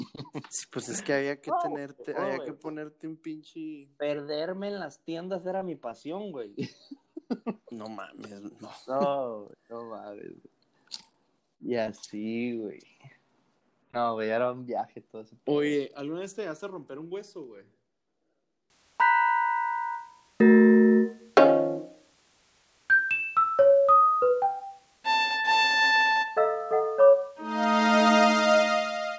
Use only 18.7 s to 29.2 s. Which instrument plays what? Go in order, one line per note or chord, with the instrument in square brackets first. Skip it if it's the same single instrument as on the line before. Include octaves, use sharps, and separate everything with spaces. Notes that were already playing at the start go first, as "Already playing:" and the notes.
[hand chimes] A#5 B5 F#6 G6 B6
A3 F#4 A#4 A6 A#6
[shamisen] D#3 F3 C#4
[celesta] G6
E7
E6
C#5
D#6
B4
G5
[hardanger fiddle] A5
A5
[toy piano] A4 D#5 F5 A#5 E6
A4 D#5 F#5 A#5
C#5 B5 D6
[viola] A3 D#4 [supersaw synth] D#5 F5